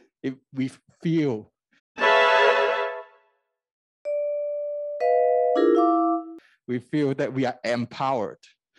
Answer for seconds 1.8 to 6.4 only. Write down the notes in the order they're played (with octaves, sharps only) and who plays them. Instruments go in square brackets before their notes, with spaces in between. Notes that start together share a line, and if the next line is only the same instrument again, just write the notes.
[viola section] G#4 B4 C#5 E5 F5 A5
[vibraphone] D5
B4 D#5 F5
D4 E4 F4 G#4 A#4
E4 F5 D6